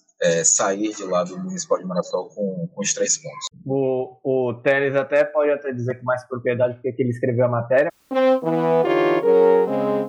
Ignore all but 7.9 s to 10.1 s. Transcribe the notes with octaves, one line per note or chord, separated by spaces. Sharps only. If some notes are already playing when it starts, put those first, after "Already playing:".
C4
E3 B3
D3 E3 D#4 F4 G4 C#5
F#3 C#4 G#4 A#4
C#3 G#3 C4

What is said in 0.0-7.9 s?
é, sair de lá do Municipal de Marassol com, com os três pontos. O, o Teres até pode até dizer com mais propriedade porque ele escreveu a matéria,